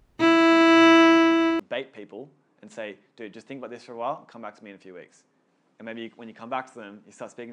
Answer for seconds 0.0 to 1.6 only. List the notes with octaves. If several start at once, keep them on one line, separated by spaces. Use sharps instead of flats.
E4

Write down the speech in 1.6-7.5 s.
bait people and say, dude, just think about this for a while. Come back to me in a few weeks. And maybe when you come back to them, you start speaking